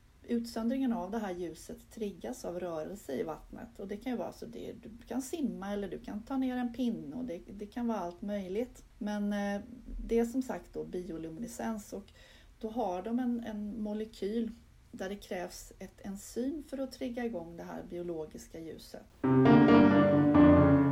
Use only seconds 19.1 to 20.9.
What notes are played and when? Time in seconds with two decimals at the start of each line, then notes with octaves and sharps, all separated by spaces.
19.24 C3
19.45 D3 A#3
19.68 G2 A#3
19.90 D3 D4
20.13 D3
20.34 F2 D4
20.57 C#3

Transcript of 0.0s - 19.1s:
utsöndringen av det här ljuset triggas av rörelse i vattnet. Och det kan ju vara så det, du kan simma eller du kan ta ner en pinne och det, det kan vara allt möjligt. Men eh, det är som sagt då bioluminescens och då har de en, en molekyl där det krävs ett enzym för att trigga igång det här biologiska ljuset.